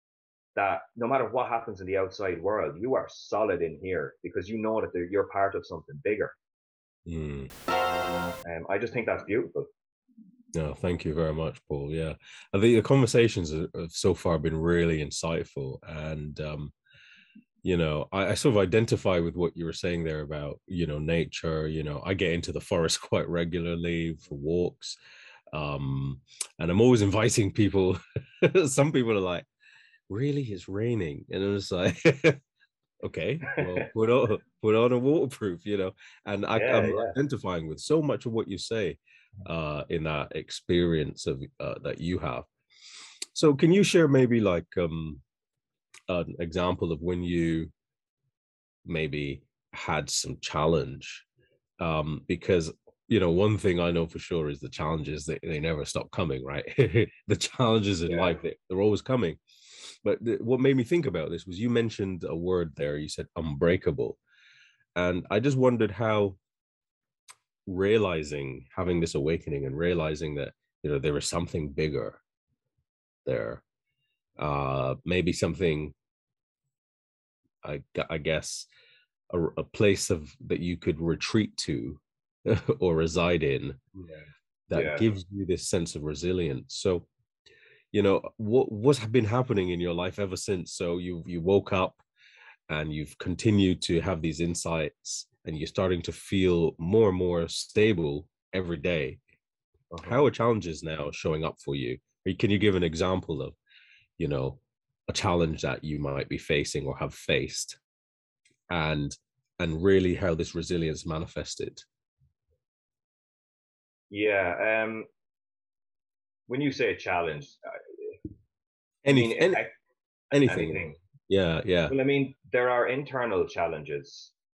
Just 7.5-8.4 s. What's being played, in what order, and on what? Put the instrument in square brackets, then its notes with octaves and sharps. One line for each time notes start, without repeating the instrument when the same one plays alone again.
[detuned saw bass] F2 [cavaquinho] F#4 A#4 A5 [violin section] C5 [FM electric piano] E5 A#5 F6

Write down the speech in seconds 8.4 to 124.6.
Um, I just think that's beautiful. No, thank you very much, Paul. Yeah, I think the conversations have so far been really insightful, and um, you know, I, I, sort of identify with what you were saying there about you know nature. You know, I get into the forest quite regularly for walks, um, and I'm always inviting people. Some people are like, really it's raining and it was like okay well put on put on a waterproof you know and I, am yeah. identifying with so much of what you say uh in that experience of uh, that you have. So can you share maybe like um an example of when you maybe had some challenge? Um, because you know one thing i know for sure is the challenges they, they never stop coming right? The challenges in yeah. life they, they're always coming. But what made me think about this was you mentioned a word there you said unbreakable. And i just wondered how realizing having this awakening and realizing that you know there was something bigger there uh maybe something i i guess a, a place of that you could retreat to or reside in yeah. that yeah. gives you this sense of resilience so you know what what's been happening in your life ever since so you you woke up and you've continued to have these insights and you're starting to feel more and more stable every day. Uh-huh. how are challenges now showing up for you can you give an example of you know a challenge that you might be facing or have faced and and really how this resilience manifested yeah um when you say a challenge I mean, any, anything, anything yeah yeah well i mean there are internal challenges